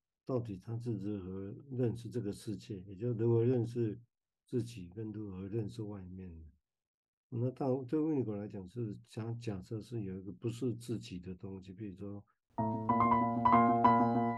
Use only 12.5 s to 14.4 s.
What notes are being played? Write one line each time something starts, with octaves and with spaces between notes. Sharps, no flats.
A2 A#5
A2
A#2 B5
A#2 C6
B5
A#2
A#2
B5
A#2 C6
A#2
A#2 B5
A#2
A#2